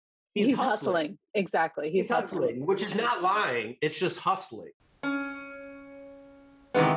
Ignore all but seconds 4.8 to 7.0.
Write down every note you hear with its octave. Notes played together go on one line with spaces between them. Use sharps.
C#4
C3 D#3 E3 G#3 B3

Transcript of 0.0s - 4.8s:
He's, He's, hustling. Exactly. He's hustling, which is not lying. It's just hustling.